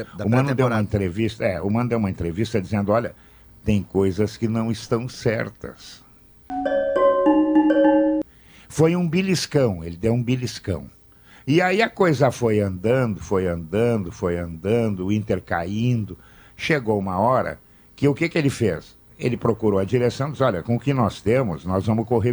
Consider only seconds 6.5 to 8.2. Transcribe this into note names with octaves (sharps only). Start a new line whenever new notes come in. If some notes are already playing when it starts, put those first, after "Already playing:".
Already playing: C#4
C#5 D#5
F#4 C#5
D#4
D#4
C#5
D#4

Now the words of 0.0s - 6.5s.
o Mano deu uma entrevista, é, o Mano deu uma entrevista dizendo, olha, tem coisas que não estão certas.